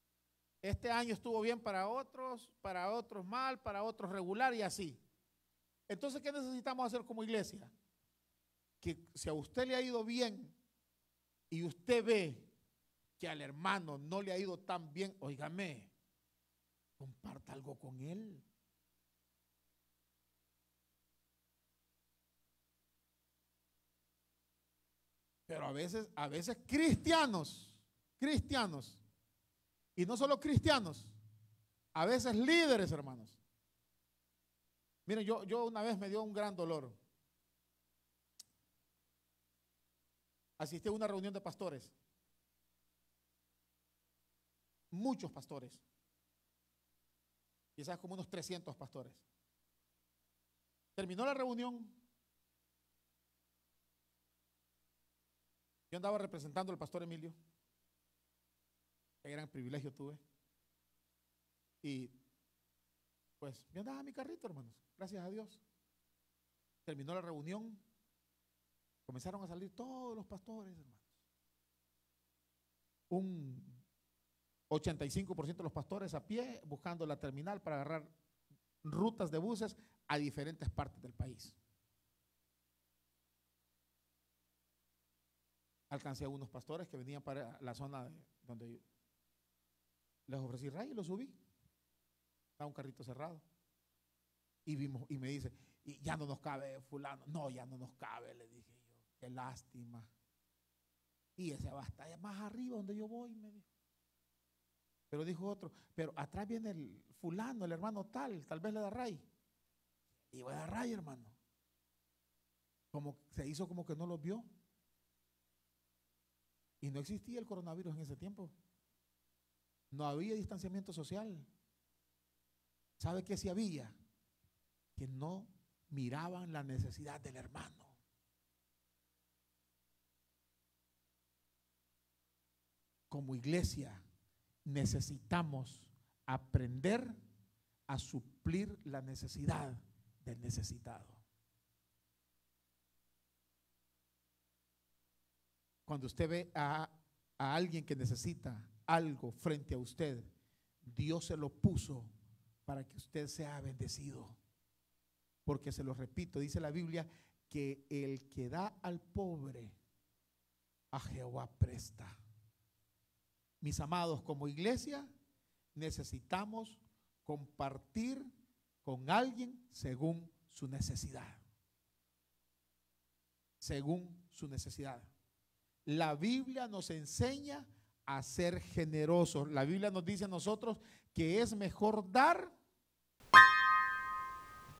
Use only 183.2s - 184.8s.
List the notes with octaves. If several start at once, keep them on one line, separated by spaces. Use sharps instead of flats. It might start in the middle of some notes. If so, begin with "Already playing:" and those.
C6 D#6 G6 A6 A#6